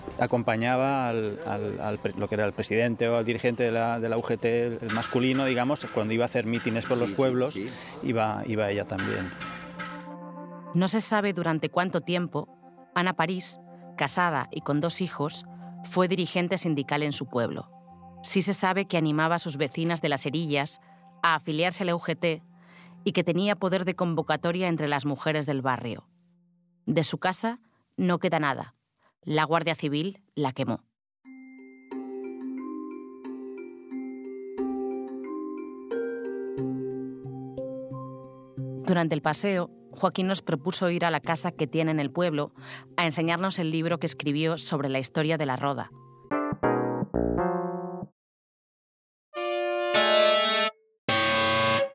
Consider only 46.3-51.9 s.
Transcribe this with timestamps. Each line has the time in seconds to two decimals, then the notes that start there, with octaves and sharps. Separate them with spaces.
46.31 D4 G4 A4 C5 D5 E5
46.63 B2 G#3 C#4 D#4 G#4 A#4
47.14 A#1
47.38 F3 F#3 C5
49.36 F4 D5
49.95 G#3 A4 E5
51.09 C#5 G5